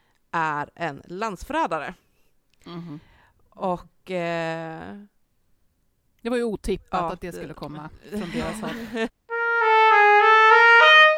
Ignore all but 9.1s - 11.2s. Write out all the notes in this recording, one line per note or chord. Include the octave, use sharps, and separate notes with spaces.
A#4
A4
G#4
A4
A#4
D#5